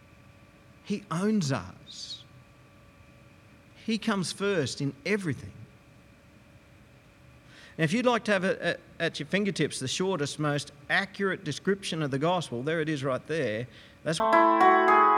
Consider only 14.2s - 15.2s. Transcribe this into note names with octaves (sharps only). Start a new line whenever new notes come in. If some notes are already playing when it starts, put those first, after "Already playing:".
Already playing: A3 C4
E4
F#4
G#4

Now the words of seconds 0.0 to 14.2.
He owns us. He comes first in everything. Now, if you'd like to have a, a, at your fingertips the shortest, most accurate description of the gospel, there it is right there. That's